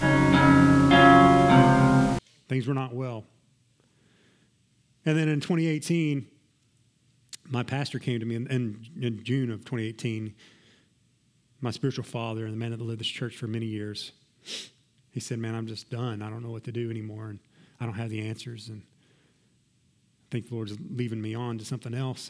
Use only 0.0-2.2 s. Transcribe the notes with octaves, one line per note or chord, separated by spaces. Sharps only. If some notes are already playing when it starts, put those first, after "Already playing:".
Already playing: F2 C#3 F#3 C#4 D#4
F2 C#3 F#3 C#4
F2 C#3 F#3 C#4 F4
C#2 C3 F3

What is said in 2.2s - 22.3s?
Things were not well. And then in 2018, my pastor came to me in, in, in, June of 2018, my spiritual father and the man that lived this church for many years. He said, Man, I'm just done. I don't know what to do anymore, and I don't have the answers. And I think the Lord's leaving me on to something else.